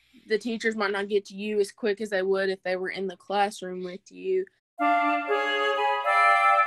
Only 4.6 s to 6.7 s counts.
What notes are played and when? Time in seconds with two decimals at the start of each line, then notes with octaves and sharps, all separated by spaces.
4.79 D4 F5
5.27 G#4 C#5
5.75 G#5 B5
6.04 D5 F5 G5 E6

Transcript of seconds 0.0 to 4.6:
the teachers might not get to you as quick as they would if they were in the classroom with you.